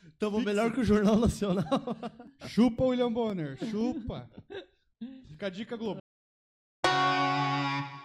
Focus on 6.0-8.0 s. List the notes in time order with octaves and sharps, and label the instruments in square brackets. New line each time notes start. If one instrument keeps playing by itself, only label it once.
[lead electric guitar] C#3 [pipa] F#4